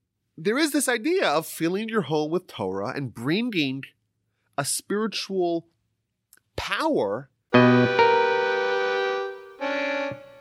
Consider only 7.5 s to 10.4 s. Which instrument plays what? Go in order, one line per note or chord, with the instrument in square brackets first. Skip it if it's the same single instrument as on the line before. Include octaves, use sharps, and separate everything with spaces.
[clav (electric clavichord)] B2 D#5 [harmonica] G4 B4
[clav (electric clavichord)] A#4
[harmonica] C#4 D4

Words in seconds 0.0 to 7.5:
there is this idea of filling your home with Torah and bringing a spiritual power